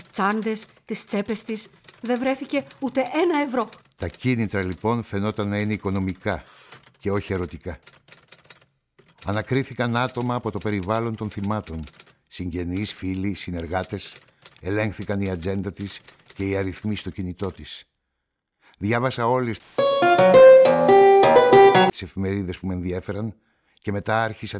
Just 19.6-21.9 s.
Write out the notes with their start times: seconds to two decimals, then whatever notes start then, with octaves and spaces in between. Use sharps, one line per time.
19.78 C#5
20.02 F4
20.18 F#3
20.34 C5
20.65 E2
20.88 G4
21.23 D#2
21.36 B4
21.53 G4
21.75 F#3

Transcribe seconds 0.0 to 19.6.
τσάντες, τις τσέπες της. Δεν βρέθηκε ούτε ένα ευρώ. Τα κίνητρα λοιπόν φαινόταν να είναι οικονομικά και όχι ερωτικά. Ανακρίθηκαν άτομα από το περιβάλλον των θυμάτων. Συγγενείς, φίλοι, συνεργάτες. Ελέγχθηκαν η ατζέντα της και οι αριθμοί στο κινητό της. Διάβασα όλες